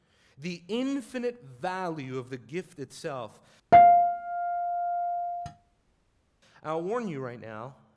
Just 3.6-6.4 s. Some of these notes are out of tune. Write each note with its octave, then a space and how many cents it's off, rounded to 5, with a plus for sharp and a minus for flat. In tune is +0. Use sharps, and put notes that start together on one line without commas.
F5 +0